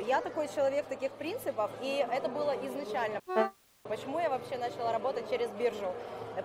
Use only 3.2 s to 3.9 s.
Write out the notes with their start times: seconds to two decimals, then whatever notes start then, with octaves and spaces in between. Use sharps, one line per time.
3.29 F#4
3.36 A3 G4